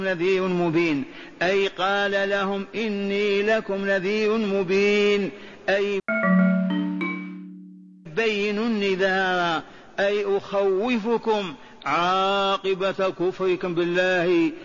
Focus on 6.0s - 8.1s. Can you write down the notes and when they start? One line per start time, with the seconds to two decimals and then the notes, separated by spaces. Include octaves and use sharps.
6.08 A3
6.23 F#3
6.39 A3
6.70 D4
7.01 E4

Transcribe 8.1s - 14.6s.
بين النذار. أي أخوفكم عاقبة كفركم بالله